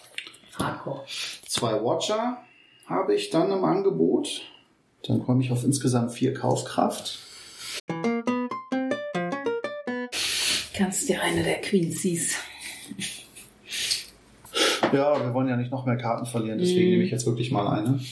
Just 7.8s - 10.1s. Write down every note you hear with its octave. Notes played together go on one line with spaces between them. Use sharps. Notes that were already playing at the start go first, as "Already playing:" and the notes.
E3
A#3
B3
C6
C4
D5
F3
C#4
A#4
D5
B3